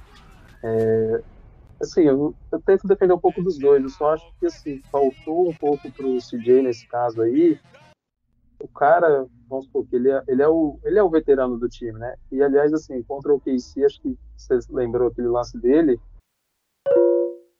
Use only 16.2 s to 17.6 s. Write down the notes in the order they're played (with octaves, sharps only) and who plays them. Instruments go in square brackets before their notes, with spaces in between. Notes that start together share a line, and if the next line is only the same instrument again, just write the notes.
[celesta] C#5
B4
F4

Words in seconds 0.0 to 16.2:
é, assim, eu, eu, tento defender um pouco dos dois. Eu só acho que assim, faltou um pouco pro CJ nesse caso aí. O cara, vamos supor que ele é, ele é, o, ele é o veterano do time, né? E aliás, assim, contra o KC, acho que você lembrou aquele lance dele.